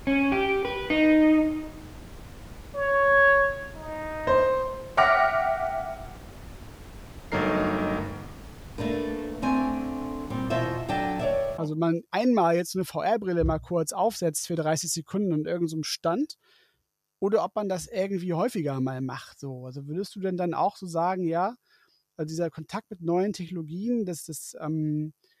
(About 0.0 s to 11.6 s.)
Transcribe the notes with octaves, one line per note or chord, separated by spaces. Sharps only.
C#4
G4
B4
D#4
C#5
D#4
C5
E5 F#5 G5 D6 F6 A#6
G1 F#3 A3 D#4 A#4 C7
A3 A#3 D4 B4
D3 A3 C4 G#5
A#2 G3 C4
E2 B2 F4 C5 E5
D3 F#3 D5 G5 A5
C#5 D5 E5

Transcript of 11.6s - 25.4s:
Also man einmal jetzt so eine VR-Brille mal kurz aufsetzt für 30 Sekunden in irgendeinem so Stand oder ob man das irgendwie häufiger mal macht, so. Also würdest du denn dann auch so sagen, ja, also dieser Kontakt mit neuen Technologien, dass das ähm,